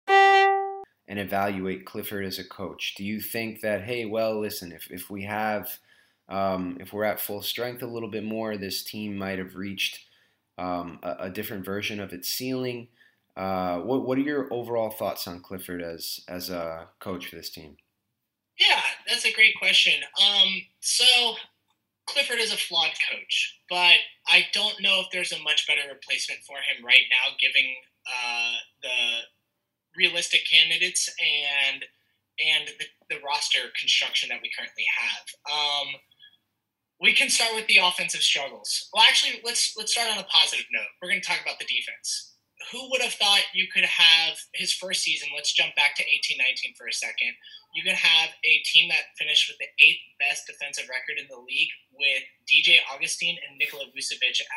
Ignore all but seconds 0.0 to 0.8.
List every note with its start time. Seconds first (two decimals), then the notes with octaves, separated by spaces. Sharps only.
0.09 G4